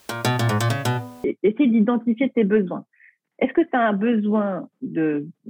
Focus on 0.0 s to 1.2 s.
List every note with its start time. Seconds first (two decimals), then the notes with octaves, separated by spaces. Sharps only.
0.09 A#2
0.25 B2
0.39 A#2
0.49 G#2
0.60 A#2
0.70 C#3
0.85 B2